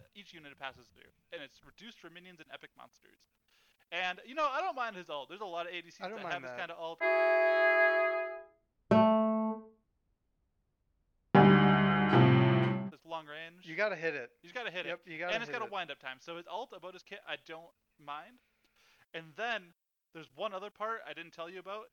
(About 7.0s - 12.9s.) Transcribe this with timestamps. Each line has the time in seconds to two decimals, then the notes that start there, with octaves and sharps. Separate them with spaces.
7.01 E4 F#4 G#4
8.91 A3
11.35 D2 G#2 G3
12.13 A2 C3 F3